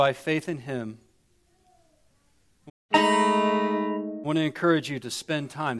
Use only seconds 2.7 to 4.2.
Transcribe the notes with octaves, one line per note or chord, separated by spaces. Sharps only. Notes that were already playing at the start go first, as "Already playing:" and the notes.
G#3 A3 D#4 A#5 B5